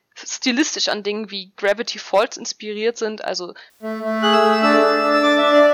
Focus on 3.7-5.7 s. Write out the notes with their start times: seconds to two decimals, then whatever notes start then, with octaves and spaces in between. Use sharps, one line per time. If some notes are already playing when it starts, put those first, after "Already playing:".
3.83 A3
4.03 A3
4.22 G#4 F#6
4.33 E6
4.43 A3
4.63 D4 E6
4.83 D4
5.03 D4
5.14 E6
5.22 D4 D6
5.38 D4 E5
5.52 D5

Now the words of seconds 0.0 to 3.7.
stilistisch an Dingen wie Gravity Falls inspiriert sind, also